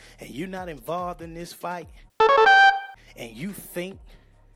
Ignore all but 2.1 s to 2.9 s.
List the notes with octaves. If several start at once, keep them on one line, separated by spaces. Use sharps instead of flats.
A4
C#5
A4
G5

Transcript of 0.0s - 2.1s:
and you're not involved in this fight